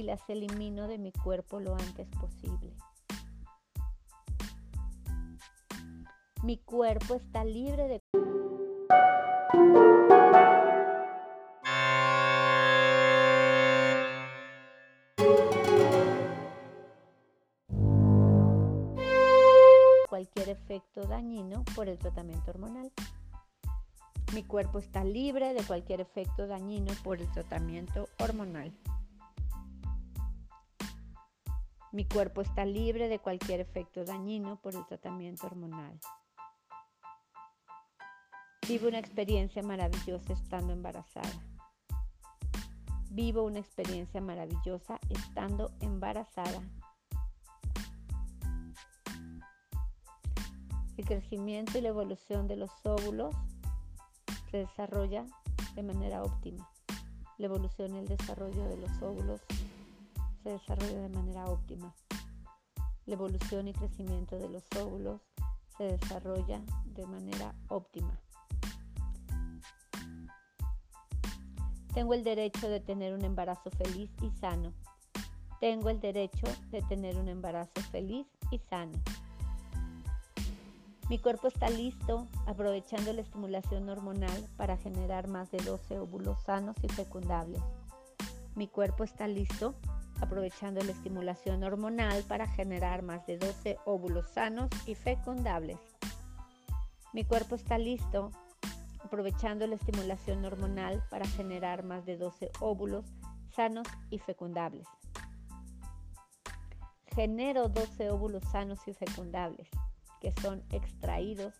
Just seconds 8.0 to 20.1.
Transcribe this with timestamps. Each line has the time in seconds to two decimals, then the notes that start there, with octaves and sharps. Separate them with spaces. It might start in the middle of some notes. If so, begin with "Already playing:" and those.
8.14 G4
8.90 D5 F#5
9.50 F4 B5
9.74 A4 A#4 D5
10.10 G4 F#5 G#5 C#6
10.33 G4 E5 F#5 A5
11.64 C3 C5 C#5 G#6 A6
15.18 A3 G#4 C#5
15.37 F2
15.52 F#4
15.64 F#4 G#4
15.76 A#2 C#4 D#4
15.92 E3 C4 C5
17.72 G#1
18.99 C5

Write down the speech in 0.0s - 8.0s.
las elimino de mi cuerpo lo antes posible. Mi cuerpo está libre de